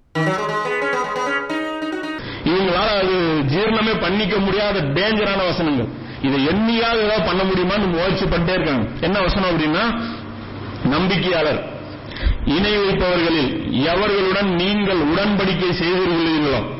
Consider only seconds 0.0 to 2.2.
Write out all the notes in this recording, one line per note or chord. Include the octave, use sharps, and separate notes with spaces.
D#3
F#3
G#3
G#3
B3
C#4
B3
G#3
B3
C#4
D#4
D#4
F#4
D#4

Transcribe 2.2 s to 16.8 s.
இவங்களால அது ஜீரணமே பண்ணிக்க முடியாத டேஞ்சரான வசனங்கள். இதை எண்ணியாவது ஏதாவது பண்ண முடியுமான்னு முயற்சி பண்ணிட்டே இருக்காங்க. என்ன வசனம் அப்படின்னா நம்பிக்கையாளர். இணை வைப்பவர்களில் எவர்களுடன் நீங்கள் உடன்படிக்கை செய்திருக்கிறீர்களோ